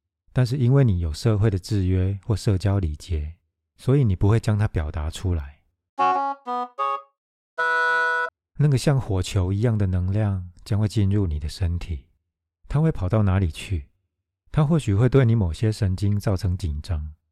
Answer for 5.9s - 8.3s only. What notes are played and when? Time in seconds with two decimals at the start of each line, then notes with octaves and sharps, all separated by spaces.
5.99 C#4 F#4
6.15 C#4
6.46 B3
6.78 G#4 C#5
7.58 B4 E5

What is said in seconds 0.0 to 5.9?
但是因为你有社会的制约或社交礼节。所以你不会将它表达出来。